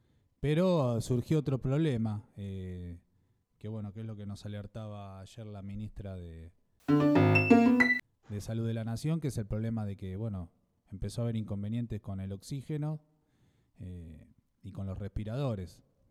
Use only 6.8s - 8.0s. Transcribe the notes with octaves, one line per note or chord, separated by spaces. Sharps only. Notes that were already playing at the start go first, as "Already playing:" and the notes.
D3
D4
G#1
E7
A#3
B3
B6